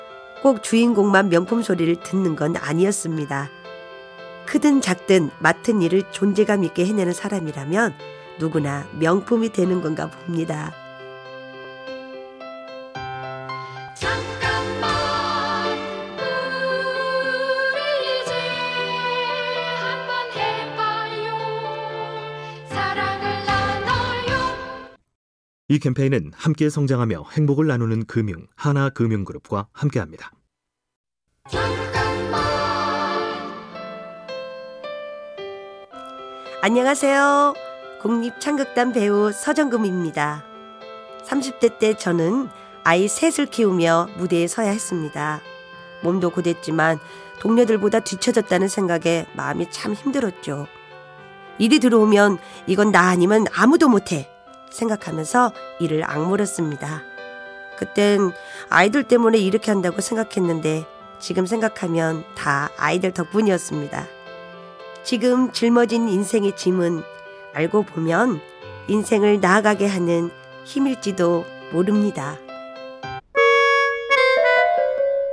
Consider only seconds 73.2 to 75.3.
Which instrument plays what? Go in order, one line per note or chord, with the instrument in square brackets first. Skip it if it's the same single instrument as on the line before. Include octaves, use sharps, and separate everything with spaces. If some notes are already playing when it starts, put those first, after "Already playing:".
[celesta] A#4 [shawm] C#5
[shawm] C#5
[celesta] B4 [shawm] C5
[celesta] D5 E5
[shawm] B4
[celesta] D#5 F5
C5 D5
C#5